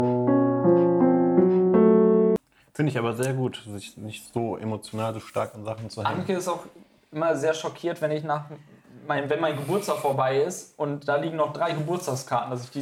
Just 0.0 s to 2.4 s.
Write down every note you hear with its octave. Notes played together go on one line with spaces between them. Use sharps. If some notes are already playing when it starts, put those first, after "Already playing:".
Already playing: B2
C#4
F3
C4
F#3
A3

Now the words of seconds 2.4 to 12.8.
Finde ich aber sehr gut, sich nicht so emotional so stark an Sachen zu hängen. Anke ist auch immer sehr schockiert, wenn ich nach mein, wenn mein Geburtstag vorbei ist und da liegen noch drei Geburtstagskarten, dass ich die